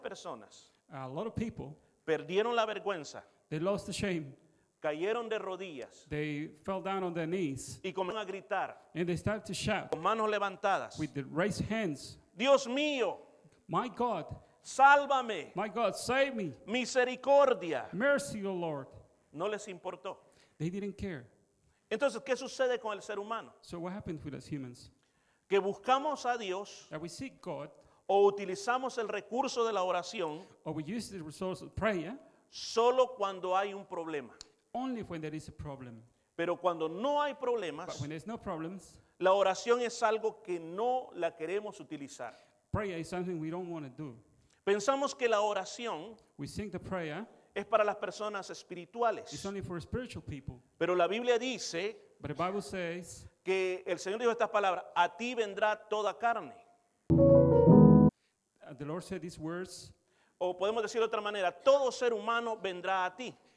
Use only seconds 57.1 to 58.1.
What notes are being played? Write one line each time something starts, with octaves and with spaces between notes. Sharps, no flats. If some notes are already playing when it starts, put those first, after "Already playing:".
Already playing: E2 C#3 E3
C#5
C#5
B4
A#4
E2 D#3 G#3 B3 D#4